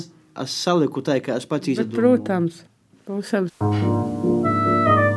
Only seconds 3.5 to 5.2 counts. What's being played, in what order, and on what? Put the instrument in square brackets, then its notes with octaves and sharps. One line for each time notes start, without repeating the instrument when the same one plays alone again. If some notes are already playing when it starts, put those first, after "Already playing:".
[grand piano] G#2
F3 A#3 D4
G#2
F3 A#3 D4
[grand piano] G#2 [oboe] E5
[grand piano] F3 A#3 D4
[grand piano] G#2 [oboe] D#5
[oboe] D5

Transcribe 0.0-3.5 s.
Es, es saliku tā, kā es pats izdomāju. protams, pavisam